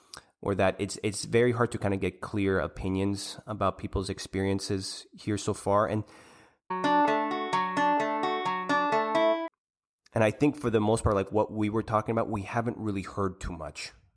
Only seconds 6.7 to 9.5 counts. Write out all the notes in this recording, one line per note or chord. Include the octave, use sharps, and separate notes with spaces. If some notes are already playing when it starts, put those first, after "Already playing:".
Already playing: F#3
D4
A3
F#4
F#3
D4
A3
F#4
F#3
D4
A3
E4